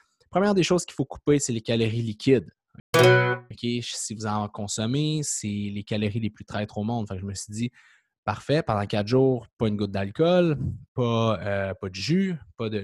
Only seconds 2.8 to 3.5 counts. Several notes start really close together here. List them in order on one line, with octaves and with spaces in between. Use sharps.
E3 B2 F#3